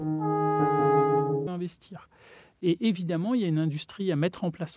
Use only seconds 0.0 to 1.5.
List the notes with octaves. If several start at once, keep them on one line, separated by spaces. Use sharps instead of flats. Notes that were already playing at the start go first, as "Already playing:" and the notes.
Already playing: D#3
G#4
D3
C#3